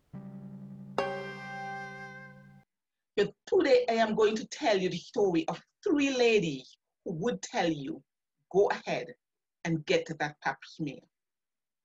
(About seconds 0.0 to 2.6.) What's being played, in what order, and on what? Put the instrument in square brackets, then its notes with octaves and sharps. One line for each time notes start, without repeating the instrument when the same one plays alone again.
[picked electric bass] C#3 F#3 G3
[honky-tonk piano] G4 G5 [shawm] C5 [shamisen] C#5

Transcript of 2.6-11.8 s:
But today I am going to tell you the story of three ladies who would tell you, go ahead and get to that pap smear.